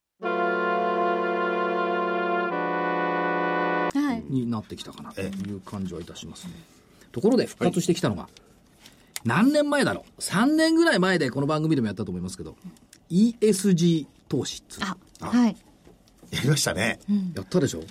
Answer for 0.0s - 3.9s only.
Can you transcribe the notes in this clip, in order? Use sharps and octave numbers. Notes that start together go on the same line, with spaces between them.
F#3 A3 F4 B4
F3 G#3 D4 F#4 B4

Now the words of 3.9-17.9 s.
はい。になってきたかなという感じはいたしますね。ところで復活してきたのが、何年前だろう ?3 年ぐらい前でこの番組でもやったと思いますけど、ESG 投資っつあ、はい。やりましたね。やったでしょ？